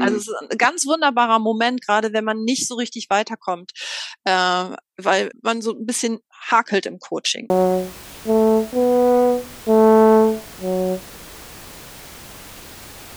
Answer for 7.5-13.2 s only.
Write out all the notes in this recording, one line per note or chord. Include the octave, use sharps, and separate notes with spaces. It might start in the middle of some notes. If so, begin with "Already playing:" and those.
Already playing: F#3
A3
B3
A3
F#3